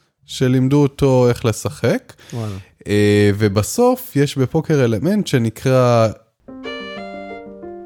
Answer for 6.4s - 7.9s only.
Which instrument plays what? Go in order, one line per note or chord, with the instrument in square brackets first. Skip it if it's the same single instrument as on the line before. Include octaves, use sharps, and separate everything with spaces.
[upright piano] C4
[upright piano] A#4 [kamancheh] D5
[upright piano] G3
[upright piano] G3 [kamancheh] F5
[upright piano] D4
A#4
G3
F4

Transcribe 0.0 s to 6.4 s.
שלימדו אותו איך לשחק. אה, ובסוף יש בפוקר אלמנט שנקרא